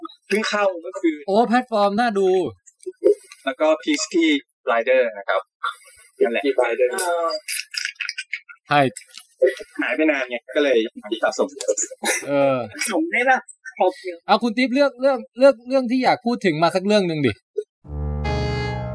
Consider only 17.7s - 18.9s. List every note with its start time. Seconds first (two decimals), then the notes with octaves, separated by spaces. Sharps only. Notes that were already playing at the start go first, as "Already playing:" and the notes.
17.88 D2
18.24 B1 G#4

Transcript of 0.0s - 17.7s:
เพิ่งเข้าก็คือ โอ้แพลตฟอร์มน่าดู แล้วก็ Peacekeeping Rider นะครับ นั่นแหละใช่หายไปนานไงก็เลยสะสมเออสมได้แบบครบเยอะเอาคุณติ๊บเลือกเลือกเลือกเรื่องที่อยากพูดถึงมาสักเรื่องหนึ่งดิ